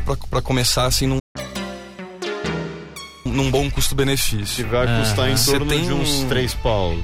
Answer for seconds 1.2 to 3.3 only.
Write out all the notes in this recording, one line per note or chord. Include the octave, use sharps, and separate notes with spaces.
C2 C#5 D5 B6
G3 F4 C5 B5
F#3
G#3 D4 F4
D2 E3 G3 G#3 A#4
C#6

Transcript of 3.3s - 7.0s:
num bom custo-benefício. Que vai custar em torno tem de uns 3 pau,